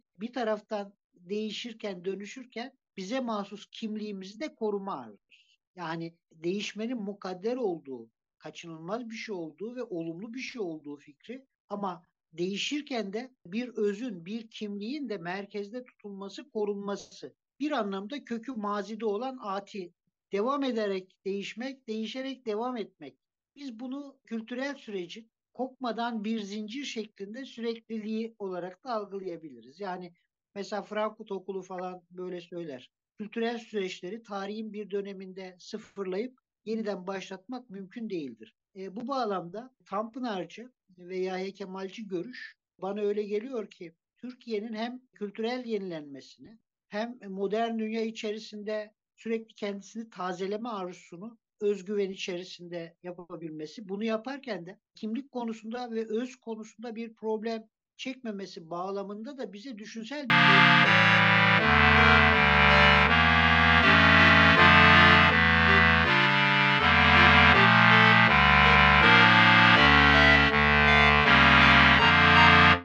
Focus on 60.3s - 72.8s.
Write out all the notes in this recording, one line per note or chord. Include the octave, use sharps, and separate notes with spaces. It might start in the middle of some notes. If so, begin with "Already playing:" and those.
Already playing: C#3 F3 A#3 D4
G4
A2 E3 G3 C#5
E2 D3 A3
A#4
D2 D3 G3
D5
E2 E3 A#3
F2 E3 A3 C#4 G4
F4
F2 D3 F3 A3 D4 F4
F4
E2 E3 A3
G4
C#3 G3 D4 F4
E2 D3 G3 A#3 A4
F4
A#2 F3 A3 G4
A4
D2 D3 G3
A#4
A2 F3 A#3 D4 A#4
D2 D3 A3 C#4 D5
E5
D2 D3 A3
F5
D2 C#3 G3 A#3 C#4
F5
F2 D3 F3 A#3 D4 A#5
A#5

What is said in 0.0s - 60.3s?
bir taraftan değişirken, dönüşürken bize mahsus kimliğimizi de koruma arıyoruz. Yani değişmenin mukadder olduğu, kaçınılmaz bir şey olduğu ve olumlu bir şey olduğu fikri ama değişirken de bir özün, bir kimliğin de merkezde tutulması, korunması. Bir anlamda kökü mazide olan ati, devam ederek değişmek, değişerek devam etmek. Biz bunu kültürel sürecin kopmadan bir zincir şeklinde sürekliliği olarak da algılayabiliriz. Yani Mesela Frankfurt Okulu falan böyle söyler. Kültürel süreçleri tarihin bir döneminde sıfırlayıp yeniden başlatmak mümkün değildir. E, bu bağlamda Tanpınarcı ve Yahya Kemalci görüş bana öyle geliyor ki Türkiye'nin hem kültürel yenilenmesini hem modern dünya içerisinde sürekli kendisini tazeleme arzusunu özgüven içerisinde yapabilmesi. Bunu yaparken de kimlik konusunda ve öz konusunda bir problem çekmemesi bağlamında da bize düşünsel